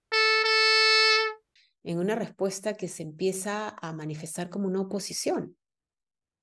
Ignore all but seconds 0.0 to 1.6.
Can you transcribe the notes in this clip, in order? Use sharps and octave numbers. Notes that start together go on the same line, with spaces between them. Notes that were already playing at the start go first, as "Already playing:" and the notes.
A4
A4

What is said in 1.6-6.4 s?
en una respuesta que se empieza a manifestar como una oposición,